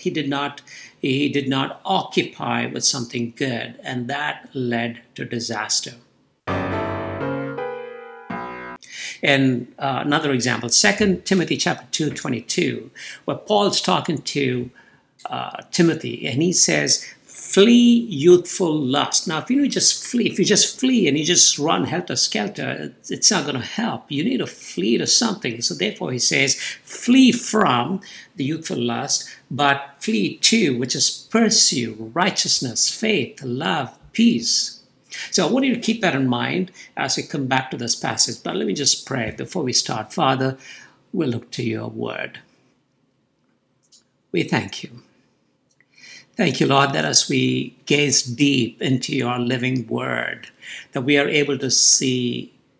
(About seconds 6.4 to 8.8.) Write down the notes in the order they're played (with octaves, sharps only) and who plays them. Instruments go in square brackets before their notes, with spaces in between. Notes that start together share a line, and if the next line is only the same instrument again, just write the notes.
[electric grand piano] G1 F#2 D6 [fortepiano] D4 G4 D#5
[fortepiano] G3 E4 A4
[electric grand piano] C#3 C5 [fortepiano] A#3
[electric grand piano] G#4 B4 G5
[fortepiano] B1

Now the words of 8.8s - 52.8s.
And uh, another example, Second Timothy chapter two twenty two, where Paul's talking to uh, Timothy, and he says, flee youthful lust. Now, if you just flee, if you just flee and you just run helter skelter, it's not going to help. You need to flee to something. So, therefore, he says, flee from the youthful lust, but flee to, which is pursue righteousness, faith, love, peace. So, I want you to keep that in mind as we come back to this passage. But let me just pray before we start. Father, we'll look to your word. We thank you. Thank you, Lord, that as we gaze deep into your living word, that we are able to see